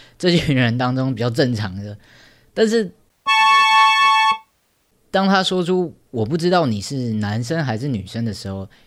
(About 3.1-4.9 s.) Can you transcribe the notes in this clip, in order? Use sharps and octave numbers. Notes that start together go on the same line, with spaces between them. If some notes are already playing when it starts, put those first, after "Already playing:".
A5 C#6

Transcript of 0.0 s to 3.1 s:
这群人当中比较正常的。但是